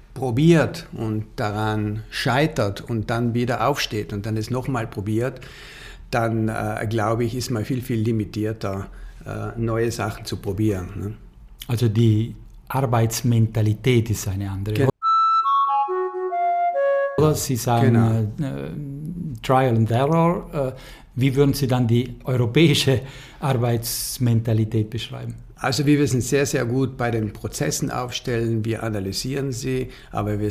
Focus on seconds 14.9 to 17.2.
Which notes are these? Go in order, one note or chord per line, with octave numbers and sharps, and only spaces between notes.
E6
C#6
G#5
F#4
F#4
F5
C#5